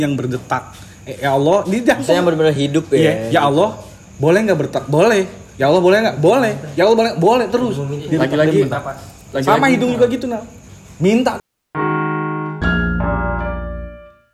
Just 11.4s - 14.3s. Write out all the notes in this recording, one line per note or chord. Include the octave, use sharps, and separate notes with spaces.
D#3 G#3 F#4
A#1 E2 F6 G#6
A#2 G3
D5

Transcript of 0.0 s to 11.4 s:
yang berdetak. Eh, ya Allah di jantung. Yang benar-benar hidup ya. Iya, ya Allah boleh nggak berdetak boleh. Ya Allah boleh nggak? Boleh. Ya Allah boleh. Boleh terus. Lagi-lagi. sama hidung juga gitu nah minta